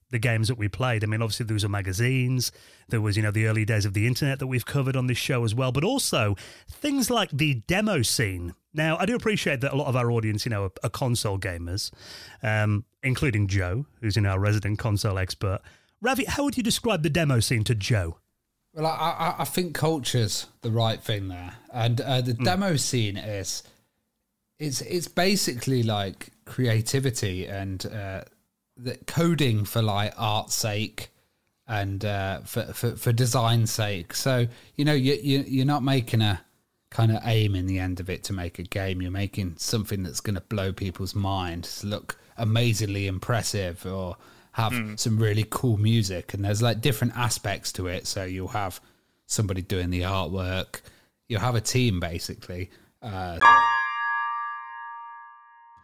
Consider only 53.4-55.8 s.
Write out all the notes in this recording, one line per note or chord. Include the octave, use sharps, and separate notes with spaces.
A#5 C6 D6 G#6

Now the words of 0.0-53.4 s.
the games that we played. I mean, obviously there was magazines, there was, you know, the early days of the internet that we've covered on this show as well, but also things like the demo scene. Now, I do appreciate that a lot of our audience, you know, are, are console gamers, um, including Joe, who's, you know, our resident console expert. Ravi, how would you describe the demo scene to Joe? Well, I, I, I think culture's the right thing there, and uh, the mm. demo scene is it's it's basically like creativity and uh, the coding for like art's sake and uh, for, for for design's sake. So you know you, you you're not making a kind of aim in the end of it to make a game. You're making something that's going to blow people's minds, look amazingly impressive, or have mm. some really cool music. And there's like different aspects to it. So you'll have somebody doing the artwork. You'll have a team basically uh,